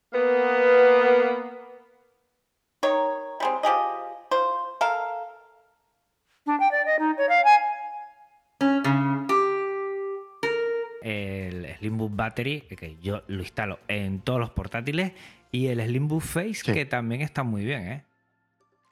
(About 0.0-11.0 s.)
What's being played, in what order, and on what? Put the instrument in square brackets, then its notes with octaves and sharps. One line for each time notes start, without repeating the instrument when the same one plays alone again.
[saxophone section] A#3 B3
[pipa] D#3 D#4 C#5
G3 G#3 C4
F3 G4 G#4 D#5
F4 C5
A4 A#4 F5
[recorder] D4
G5
D5
D#5
D#4
C#5
F5
G#5
[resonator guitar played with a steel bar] C#4
C#3
G4
A#4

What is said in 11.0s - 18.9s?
El Slimbook Battery, que yo lo instalo en todos los portátiles, y el Slimbook Face, que también está muy bien. ¿eh?